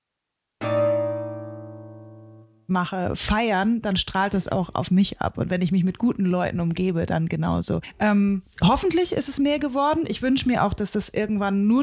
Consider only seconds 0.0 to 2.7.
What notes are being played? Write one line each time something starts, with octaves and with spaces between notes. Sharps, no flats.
A2 D#4 D5